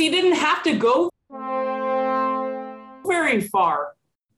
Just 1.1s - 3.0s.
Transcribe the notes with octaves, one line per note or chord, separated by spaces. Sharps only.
A3 C4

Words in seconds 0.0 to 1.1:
he didn't have to go